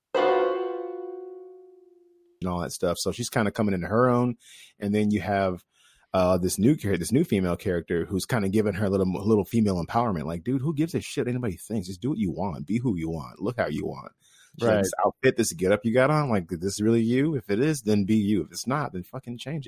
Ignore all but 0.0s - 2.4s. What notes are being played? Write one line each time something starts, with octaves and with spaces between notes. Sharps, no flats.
F4 F#4 B4 C5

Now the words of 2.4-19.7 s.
and all that stuff. So she's kind of coming into her own, and then you have uh, this new character, this new female character who's kind of giving her a little little female empowerment. Like, dude, who gives a shit anybody thinks? Just do what you want, be who you want, look how you want. She's like, Right. this outfit, this get up you got on, like, is this really you? If it is, then be you. If it's not, then fucking change